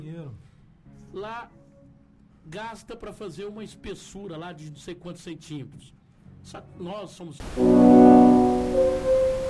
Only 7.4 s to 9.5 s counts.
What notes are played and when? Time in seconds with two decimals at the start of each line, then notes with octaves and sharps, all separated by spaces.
7.57 B2 F#3 B3 D4 F#4
8.74 C5